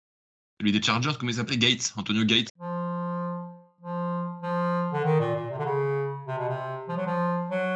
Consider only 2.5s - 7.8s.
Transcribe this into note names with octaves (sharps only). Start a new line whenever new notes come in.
F3
F3
F3
D3
D#3
A#2
A#2
C3
D3
C#3
C3
B2
C3
F3
F#3
F3
F#3